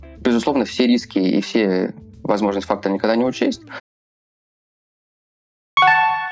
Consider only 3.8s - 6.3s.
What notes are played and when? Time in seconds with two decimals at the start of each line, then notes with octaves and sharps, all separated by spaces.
5.77 C#6
5.82 F#5
5.87 A5